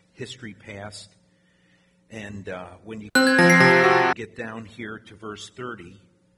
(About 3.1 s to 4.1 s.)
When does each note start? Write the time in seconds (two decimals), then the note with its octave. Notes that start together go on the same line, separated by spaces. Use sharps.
3.15 C4 F#6
3.27 G#6
3.39 F3 A#6
3.50 C7
3.60 C3 A#6
3.84 F#4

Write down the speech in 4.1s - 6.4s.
get down here to verse 30,